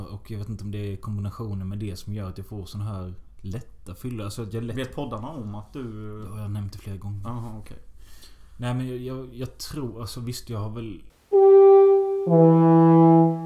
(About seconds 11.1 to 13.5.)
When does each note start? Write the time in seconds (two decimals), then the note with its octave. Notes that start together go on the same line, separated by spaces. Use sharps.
11.34 G4
12.28 E3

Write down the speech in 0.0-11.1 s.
och jag vet inte om det är kombinationen med det som gör att jag får sån här lätta fyllor. Alltså att jag lätt... Vet poddarna om att du... Ja, jag har nämnt det flera gånger. Jaha, okej. Nej men jag, jag, jag tror, alltså visst jag har väl...